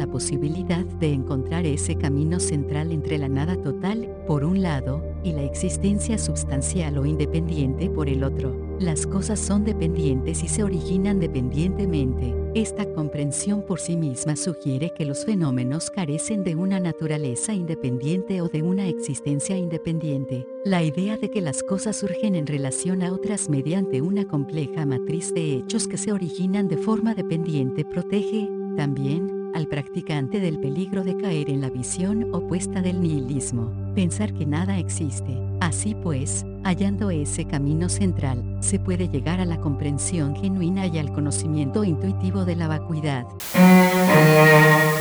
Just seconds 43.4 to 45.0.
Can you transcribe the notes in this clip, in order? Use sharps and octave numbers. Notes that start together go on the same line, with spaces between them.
F#3
D#3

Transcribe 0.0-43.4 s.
posibilidad de encontrar ese camino central entre la nada total, por un lado, y la existencia substancial o independiente por el otro. Las cosas son dependientes y se originan dependientemente. Esta comprensión por sí misma sugiere que los fenómenos carecen de una naturaleza independiente o de una existencia independiente. La idea de que las cosas surgen en relación a otras mediante una compleja matriz de hechos que se originan de forma dependiente protege, también, al practicante del peligro de caer en la visión opuesta del nihilismo, pensar que nada existe. Así pues, Hallando ese camino central, se puede llegar a la comprensión genuina y al conocimiento intuitivo de la vacuidad.